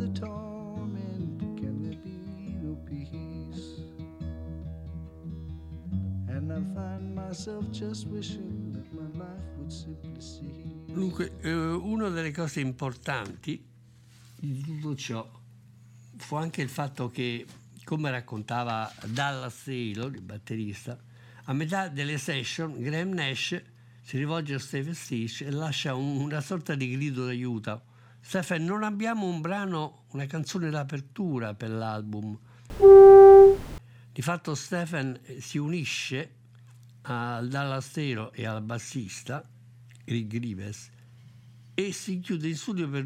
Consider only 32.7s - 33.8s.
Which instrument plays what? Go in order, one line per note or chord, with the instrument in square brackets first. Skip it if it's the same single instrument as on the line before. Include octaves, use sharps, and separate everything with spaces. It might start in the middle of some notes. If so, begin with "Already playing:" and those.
[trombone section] G4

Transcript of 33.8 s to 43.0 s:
Di fatto Stephen eh, si unisce al Dallas Taylor e al bassista, Rick Grives, e si chiude in studio per